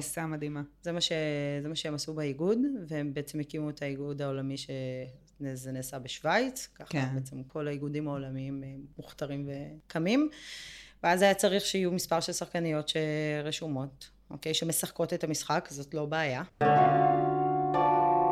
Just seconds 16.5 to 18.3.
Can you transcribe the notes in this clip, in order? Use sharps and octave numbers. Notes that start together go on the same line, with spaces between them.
D3 C#4
F4 F#4 F5
F3 F#4 B4 D5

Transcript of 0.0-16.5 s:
תפיסה מדהימה. זה מה, ש... זה מה שהם עשו באיגוד, והם בעצם הקימו את האיגוד העולמי שזה נעשה בשוויץ, ככה כן. בעצם כל האיגודים העולמיים אה, מוכתרים וקמים, ואז היה צריך שיהיו מספר של שחקניות שרשומות, אוקיי? שמשחקות את המשחק, זאת לא בעיה.